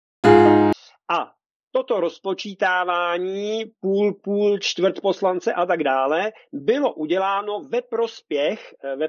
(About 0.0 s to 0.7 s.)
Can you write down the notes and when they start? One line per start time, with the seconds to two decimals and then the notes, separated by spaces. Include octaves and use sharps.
0.24 G#2 F4 G#4
0.45 D#4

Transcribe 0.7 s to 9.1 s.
A toto rozpočítávání, půl, půl, čtvrt poslance a tak dále, bylo uděláno ve prospěch, eh, ve